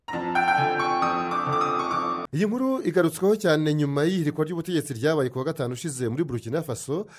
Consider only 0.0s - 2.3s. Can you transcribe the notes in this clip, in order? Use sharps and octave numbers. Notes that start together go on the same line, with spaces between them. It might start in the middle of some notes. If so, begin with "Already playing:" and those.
A#5
F2 A5
G5
G5
D3 G#5
C#6
F2 D#6
D6
D3
D6
D#6
C#6
F2 D6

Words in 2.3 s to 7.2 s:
Iyi nkuru igarutsweho cyane nyuma y'ihirikwa ry'ubutegetsi ryabaye ku wa gatanu ushize muri burkina faso